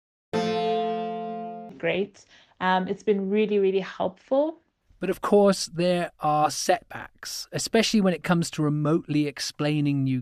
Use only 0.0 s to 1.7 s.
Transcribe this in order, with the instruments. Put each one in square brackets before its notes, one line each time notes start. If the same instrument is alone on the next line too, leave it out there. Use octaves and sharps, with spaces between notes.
[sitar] F3 [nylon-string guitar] A3